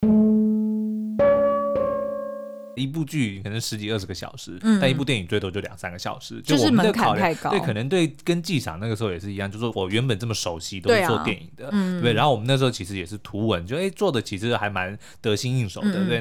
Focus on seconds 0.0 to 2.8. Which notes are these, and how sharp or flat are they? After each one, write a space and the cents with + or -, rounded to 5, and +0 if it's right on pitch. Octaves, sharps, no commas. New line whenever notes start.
A3 -35
C#5 +45
C#5 -45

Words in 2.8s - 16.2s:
一部剧可能十几二十个小时，嗯、但一部电影最多就两三个小时，就，就是门槛太高。对，可能对跟剧场那个时候也是一样，就是说我原本这么熟悉都是做电影的，对，啊嗯、对不对？然后我们那时候其实也是图文，就哎做的其实还蛮得心应手的，嗯、对不对？